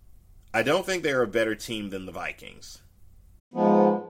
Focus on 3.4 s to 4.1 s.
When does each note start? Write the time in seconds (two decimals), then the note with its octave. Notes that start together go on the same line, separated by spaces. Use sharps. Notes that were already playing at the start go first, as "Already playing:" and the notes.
3.54 G#2 F3 G#3 B3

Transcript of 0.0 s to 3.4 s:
I don't think they are a better team than the Vikings.